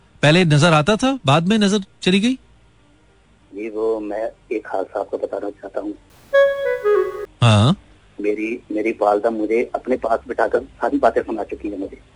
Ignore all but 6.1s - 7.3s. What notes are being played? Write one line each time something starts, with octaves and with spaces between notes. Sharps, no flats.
C#5
B4
G#4
F#4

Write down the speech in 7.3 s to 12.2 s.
हाँ। मेरी मेरी वालदा मुझे अपने पास बिठाकर सारी बातें सुना चुकी है मुझे।